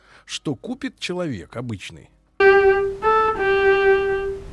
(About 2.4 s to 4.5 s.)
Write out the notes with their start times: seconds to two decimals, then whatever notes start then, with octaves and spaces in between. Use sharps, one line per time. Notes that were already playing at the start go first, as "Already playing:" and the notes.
Already playing: G4
3.03 A4
3.38 G4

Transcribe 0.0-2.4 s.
что купит человек обычный.